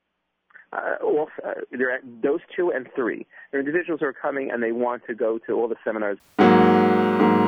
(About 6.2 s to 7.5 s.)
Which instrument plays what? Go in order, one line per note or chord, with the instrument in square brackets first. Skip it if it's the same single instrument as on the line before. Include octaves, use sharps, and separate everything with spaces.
[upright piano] G#2 F#3 A#3 F#5
G#2 F#3 A#3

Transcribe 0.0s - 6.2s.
Uh, well, uh, there are those two and three. There are individuals who are coming and they want to go to all the seminars